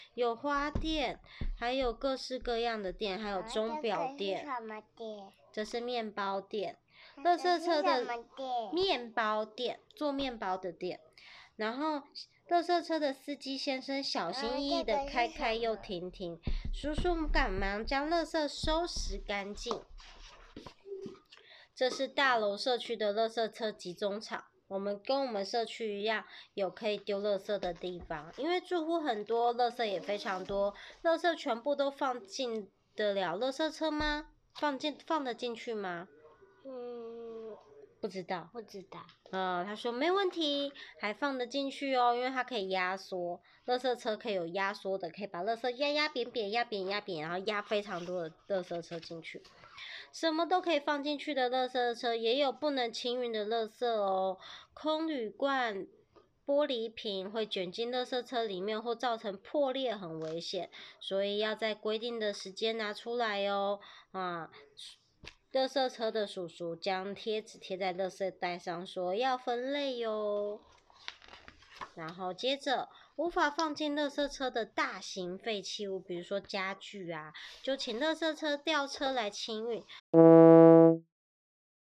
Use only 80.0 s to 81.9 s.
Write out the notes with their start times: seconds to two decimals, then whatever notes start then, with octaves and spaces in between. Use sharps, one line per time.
80.15 E3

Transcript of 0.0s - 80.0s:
有花店，还有各式各样的店，还有钟表店。这是什么店？这是面包店。垃圾车的面包店，做面包的店。然后，垃圾车的司机先生小心翼翼的开开又停停，叔叔赶忙将垃圾收拾干净。这是大楼社区的垃圾车集中场。我们跟我们社区一样，有可以丢垃圾的地方，因为住户很多，垃圾也非常多。垃圾全部都放进得了垃圾车吗？放进放得进去吗？嗯，不知道，不知道。呃，他说没问题，还放得进去哦，因为它可以压缩。垃圾车可以有压缩的，可以把垃圾压压扁扁，压扁压扁，然后压非常多的垃圾车进去。什么都可以放进去的垃圾车，也有不能清运的垃圾哦。空铝罐、玻璃瓶会卷进垃圾车里面，或造成破裂，很危险，所以要在规定的时间拿出来哦。啊，垃圾车的叔叔将贴纸贴在垃圾袋上，说要分类哟。然后接着，无法放进垃圾车的大型废弃物，比如说家具啊，就请垃圾车吊车来清运。